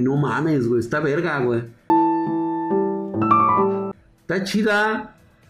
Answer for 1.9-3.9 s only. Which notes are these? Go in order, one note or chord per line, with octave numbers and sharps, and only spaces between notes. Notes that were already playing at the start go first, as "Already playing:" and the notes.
Already playing: E3 A5
E3
G3
A2
E6
D6
C#6
B5
G3 A5